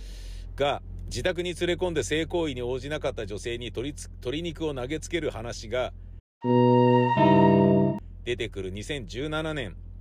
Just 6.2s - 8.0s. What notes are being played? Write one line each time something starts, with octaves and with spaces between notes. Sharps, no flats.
B2 A#5
C#2 G2 D#4 E4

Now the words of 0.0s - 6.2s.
が、自宅に連れ込んで性行為に応じなかった女性に鶏鶏肉を投げつける話が